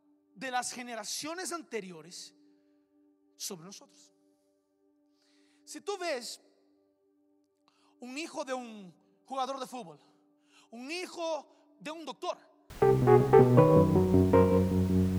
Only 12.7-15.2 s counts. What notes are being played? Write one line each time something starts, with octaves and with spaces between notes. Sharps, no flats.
C2 G4 A4
B2
F#4 G#4
C2
G4 A4
B2
D#3 B4 C#5
F#2
F#3
F#2
F#2 A#4 C5
F#2
F#2
F#2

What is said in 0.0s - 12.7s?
de las generaciones anteriores sobre nosotros. Si tú ves un hijo de un jugador de fútbol, un hijo de un doctor,